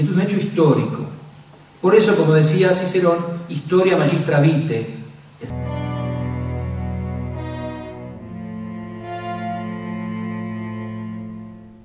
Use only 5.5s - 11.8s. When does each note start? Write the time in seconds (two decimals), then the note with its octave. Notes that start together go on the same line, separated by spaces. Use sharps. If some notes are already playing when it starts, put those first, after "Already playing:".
Already playing: E2 B2 F#3
5.65 D4 D5
7.35 D#4 D#5
8.20 A2 F3
9.04 F4 F5